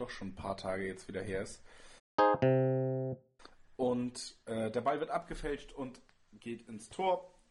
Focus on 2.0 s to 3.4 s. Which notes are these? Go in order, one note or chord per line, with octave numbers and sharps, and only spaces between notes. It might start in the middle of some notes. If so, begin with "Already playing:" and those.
D#4 G#4 C5
C3